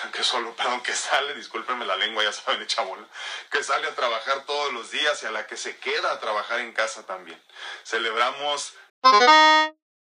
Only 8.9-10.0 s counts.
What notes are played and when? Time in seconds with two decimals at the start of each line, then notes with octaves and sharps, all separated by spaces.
9.05 C4
9.12 G#3
9.20 B3
9.27 D#4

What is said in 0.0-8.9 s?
que solo, perdón, que sale, discúlpenme la lengua, ya saben, echa bola, que sale a trabajar todos los días y a la que se queda a trabajar en casa también. Celebramos